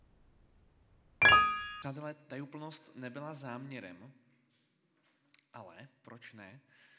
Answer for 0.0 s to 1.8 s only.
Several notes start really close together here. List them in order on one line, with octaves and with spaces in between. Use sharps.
D7 G#6 F7 D#6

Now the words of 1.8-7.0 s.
Přátelé, tajuplnost nebyla záměrem, ale proč ne?